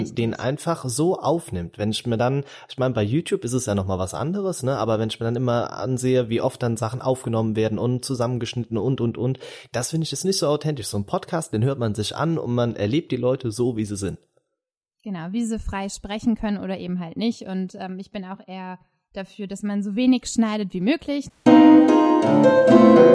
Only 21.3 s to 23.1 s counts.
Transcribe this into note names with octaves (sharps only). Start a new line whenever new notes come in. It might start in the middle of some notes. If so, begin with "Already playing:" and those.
B3 C4 D#4 B4 F5
D#4 F4 G#4
A2 D3
C5
A3 B3 C4 D4 E4 F4
D#2 F#3 B4 C5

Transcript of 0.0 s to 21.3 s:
Richtig. den einfach so aufnimmt. Wenn ich mir dann, ich meine, bei YouTube ist es ja nochmal was anderes, ne? Aber wenn ich mir dann immer ansehe, wie oft dann Sachen aufgenommen werden und zusammengeschnitten und und und, das finde ich ist nicht so authentisch. So ein Podcast, den hört man sich an und man erlebt die Leute so, wie sie sind. Genau, wie sie frei sprechen können oder eben halt nicht. Und ähm, ich bin auch eher dafür, dass man so wenig schneidet wie möglich.